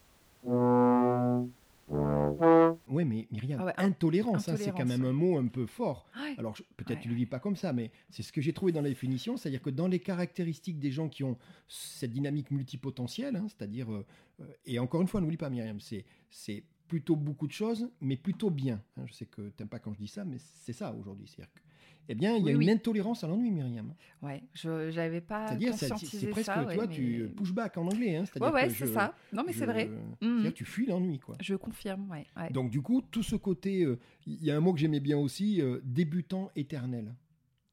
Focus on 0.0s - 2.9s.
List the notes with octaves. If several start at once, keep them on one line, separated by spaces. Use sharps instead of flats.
B2
D2
E3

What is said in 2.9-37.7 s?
Oui, mais Myriam, ah intolérance, hein, c'est quand même un mot un peu fort. Alors, peut-être tu ne le vis pas comme ça, mais c'est ce que j'ai trouvé dans la définition, c'est-à-dire que dans les caractéristiques des gens qui ont cette dynamique multipotentielle, hein, c'est-à-dire, euh, euh, et encore une fois, n'oublie pas Myriam, c'est plutôt beaucoup de choses, mais plutôt bien. Hein, je sais que tu n'aimes pas quand je dis ça, mais c'est ça aujourd'hui. C'est-à-dire eh bien, il y a une intolérance à l'ennui, Myriam. Ouais, je n'avais pas C'est-à-dire, c'est presque, ça, toi, tu push back en anglais. Hein, ouais, ouais, c'est ça. Non, mais c'est vrai. C'est-à-dire, mm. tu fuis l'ennui, quoi. Je confirme, ouais. Donc, du coup, tout ce côté, euh, il y a un mot que j'aimais bien aussi, euh, débutant éternel.